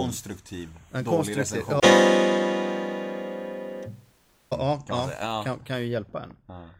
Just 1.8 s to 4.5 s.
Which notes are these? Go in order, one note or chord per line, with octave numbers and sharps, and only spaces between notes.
F3 G3 B3 C#4 D#4 F4